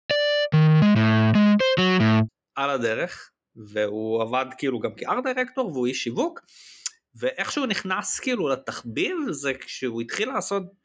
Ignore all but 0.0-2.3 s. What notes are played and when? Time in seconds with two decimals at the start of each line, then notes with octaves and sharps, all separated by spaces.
0.11 D5
0.53 D#3
0.82 G#3
0.96 A2
1.35 G#3
1.60 C5
1.78 F#3
2.00 A2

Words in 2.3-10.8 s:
על הדרך, והוא עבד כאילו גם כ art director והוא איש שיווק, ואיך שהוא נכנס כאילו לתחביב זה כשהוא התחיל לעשות